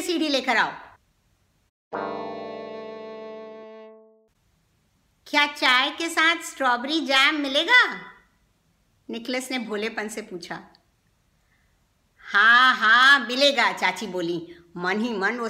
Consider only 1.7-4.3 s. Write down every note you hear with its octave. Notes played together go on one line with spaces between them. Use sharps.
G2 D#3 A3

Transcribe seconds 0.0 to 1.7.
सीढ़ी लेकर आओ।